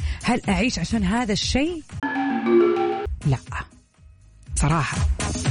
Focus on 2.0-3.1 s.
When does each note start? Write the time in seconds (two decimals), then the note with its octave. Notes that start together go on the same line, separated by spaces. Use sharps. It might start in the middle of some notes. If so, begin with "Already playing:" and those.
2.03 C#4
2.15 G5
2.30 A#3
2.46 F4
2.61 G#4
2.76 G5
2.92 G#4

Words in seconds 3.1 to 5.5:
لا. صراحة.